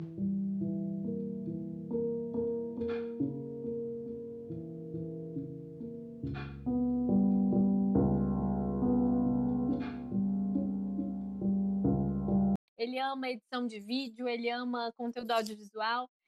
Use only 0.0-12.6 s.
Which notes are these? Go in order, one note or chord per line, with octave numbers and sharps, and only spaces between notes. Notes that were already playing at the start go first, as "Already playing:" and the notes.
Already playing: E3
G3
E3
A#3
E3
A#3
A#3
A#3
C#3
A#3
A#3
E3
E3
C#3
A#3
C#2
B3
G3
G3
C#2
G3
B3
C#3
C#4
G3
C#4
C#4
G3
C#2
G3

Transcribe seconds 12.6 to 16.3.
ele ama edição de vídeo, ele ama conteúdo audiovisual.